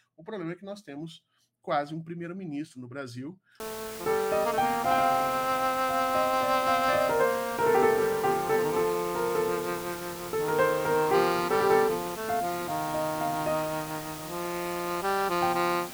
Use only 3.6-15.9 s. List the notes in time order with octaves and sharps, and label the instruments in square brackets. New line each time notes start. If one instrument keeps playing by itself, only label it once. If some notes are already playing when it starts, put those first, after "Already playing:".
Already playing: [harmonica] A3
F3
[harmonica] G3 [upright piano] A4
[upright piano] D#5
[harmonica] A#3
A3
[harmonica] A#3 [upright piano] G5
[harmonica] C4 [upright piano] F5
[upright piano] G5
F5
F5
D#5
D5
F5
D5
D#5
A#4
[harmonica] A#3 [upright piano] C5
[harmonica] A3 [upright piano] A#4
[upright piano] A4
G4
A4
[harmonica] G3 [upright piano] A4
[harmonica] F3 [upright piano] G4
[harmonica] G3 [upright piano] A4
[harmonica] F3
D#3
[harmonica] F3 [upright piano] A4
[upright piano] A#4
A4
[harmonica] D#3 [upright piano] A4
[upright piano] A#4
C5
A#4
[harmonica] F3 [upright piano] G4
[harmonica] G3 [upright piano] A4
[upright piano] G4
A4
[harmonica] F3
A3
[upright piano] F5
[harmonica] F3
[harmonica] D#3 [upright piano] F5
[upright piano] D#5
F5
D#5
[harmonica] F3
G3
F3
[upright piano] G5
[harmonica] F3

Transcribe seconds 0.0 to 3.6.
O problema é que nós temos quase um primeiro-ministro no Brasil,